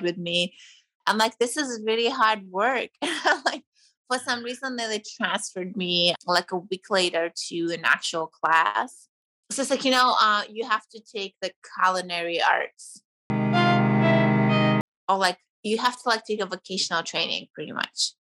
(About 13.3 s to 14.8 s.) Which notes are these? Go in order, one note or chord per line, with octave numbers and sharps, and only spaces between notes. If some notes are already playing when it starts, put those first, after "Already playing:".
Already playing: C3 D#3 G#3
F4 F5
E4 E5
D#4 D#5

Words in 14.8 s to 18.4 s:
or like you have to like take a vocational training pretty much